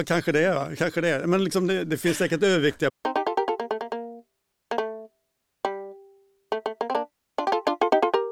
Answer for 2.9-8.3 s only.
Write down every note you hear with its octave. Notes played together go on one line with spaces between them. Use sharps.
C4 D#4
D#4 G4
F4 A4
G4 A#4
F4 A4
A#3
A3
A#3
A#3
A#3
A3
G3
A3
A3
A#3
C4
A#3 D4
D4 F4
G4
F4 A4
D4 F4
F4 A4
D#4 G4
F4 A4
G4 A#4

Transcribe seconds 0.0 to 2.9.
kanske det. Kanske det. Men liksom det, det, finns säkert överviktiga